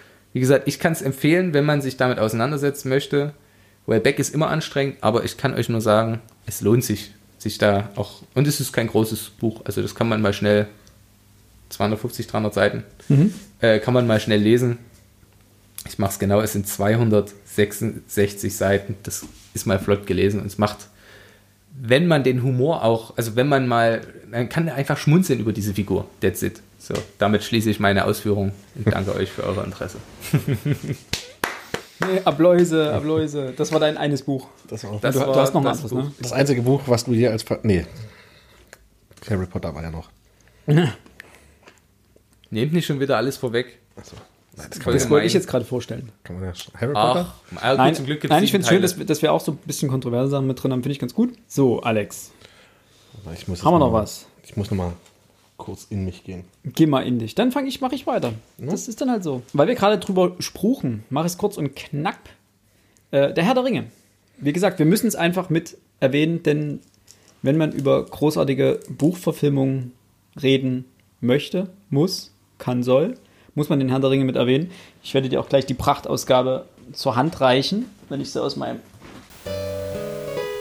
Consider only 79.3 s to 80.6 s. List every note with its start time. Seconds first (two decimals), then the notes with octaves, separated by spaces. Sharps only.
79.45 F#2 B4 D5
79.92 D3 G#3
80.28 C#5
80.37 G#4 B4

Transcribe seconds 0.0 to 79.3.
Wie gesagt, ich kann es empfehlen, wenn man sich damit auseinandersetzen möchte. Wellbeck ist immer anstrengend, aber ich kann euch nur sagen, es lohnt sich, sich da auch, und es ist kein großes Buch, also das kann man mal schnell, 250, 300 Seiten, äh, kann man mal schnell lesen. Ich mache es genau, es sind 266 Seiten. Das ist mal flott gelesen und es macht, wenn man den Humor auch, also wenn man mal, man kann einfach schmunzeln über diese Figur. That's it. So, damit schließe ich meine Ausführungen und danke euch für euer Interesse. Nee, Abläuse, Abläuse. Das war dein eines Buch. Das war auch Das du, war du hast noch das anderes, Buch. ne? das einzige Buch, was du hier als. Ver nee. Harry Potter war ja noch. Nehmt nicht schon wieder alles vorweg. Achso. Nein, das kann Voll man, Das wollte ich jetzt gerade vorstellen. kann man ja. schon- Harry Potter? Ach, gut, Nein, zum Glück gibt's nein ich finde es schön, dass, wir- dass wir auch so ein bisschen kontroverse Sachen mit drin haben. Finde ich ganz gut. So, Alex, Ich muss haben wir noch was? Ich muss noch mal kurz in mich gehen. Geh mal in dich. Dann fange ich, mache ich weiter. Das ist dann halt so. Weil wir gerade drüber spruchen, mache ich es kurz und knapp. Äh, der Herr der Ringe. Wie gesagt, wir müssen es einfach mit erwähnen, denn wenn man über großartige Buchverfilmungen reden möchte, muss, kann, soll, muss man den Herr der Ringe mit erwähnen. Ich werde dir auch gleich die Prachtausgabe zur Hand reichen, wenn ich sie aus meinem